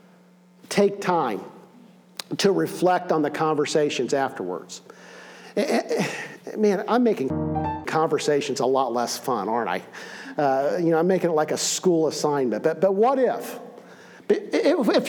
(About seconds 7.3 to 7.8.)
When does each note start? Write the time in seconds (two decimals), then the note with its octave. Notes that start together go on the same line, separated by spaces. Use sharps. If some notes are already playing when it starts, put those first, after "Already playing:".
Already playing: F2 D#3 A#3
7.55 G5
7.64 A5